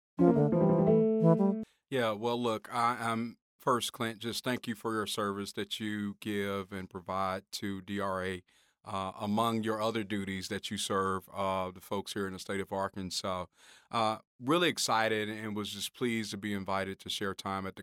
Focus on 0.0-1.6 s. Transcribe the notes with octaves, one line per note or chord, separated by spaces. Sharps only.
F3 C#4
A#3
D3 A3
E3 F3
G3
F3
G3
A3
E3
G3